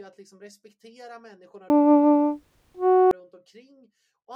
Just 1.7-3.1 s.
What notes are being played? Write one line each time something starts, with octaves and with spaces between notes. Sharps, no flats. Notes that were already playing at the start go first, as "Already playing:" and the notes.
Already playing: D4
F#4